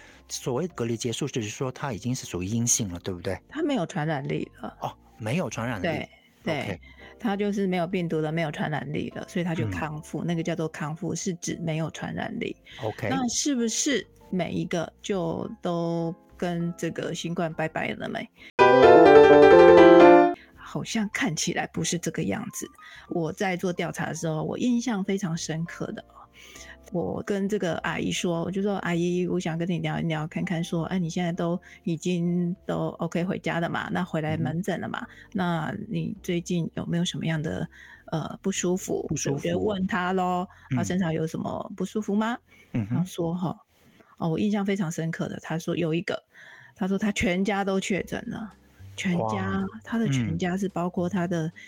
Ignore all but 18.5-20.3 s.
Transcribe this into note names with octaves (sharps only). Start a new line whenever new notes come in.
B2 G4 B4
C3
B2 F4 A4
E3
D3 G4
A4
G4
D3 A4
G4
F3 A4
G4
A4
E4 G4
D4 F4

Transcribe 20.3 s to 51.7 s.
好像看起来不是这个样子。我在做调查的时候，我印象非常深刻的 我跟这个阿姨说，我就说阿姨，我想跟你聊一聊，看看说，哎，你现在都已经都 OK 回家了嘛？那回来门诊了嘛？那你最近有没有什么样的呃不舒服？不舒服？问他喽，他身上有什么不舒服吗？嗯，他说哈，哦，我印象非常深刻的，他说有一个。他说他全家都确诊了，全家他的全家是包括他的